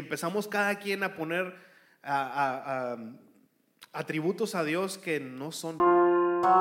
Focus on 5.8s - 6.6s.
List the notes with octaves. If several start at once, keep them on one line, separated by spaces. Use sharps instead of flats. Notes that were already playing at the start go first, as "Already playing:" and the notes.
Already playing: F3 F4
F#3 F#4